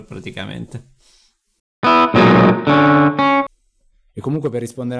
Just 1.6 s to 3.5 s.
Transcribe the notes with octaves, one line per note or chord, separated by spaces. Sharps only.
B3 E4
B1 A#2 F#3 G#3 D#4
D3 C#4
C#4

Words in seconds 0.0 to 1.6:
praticamente.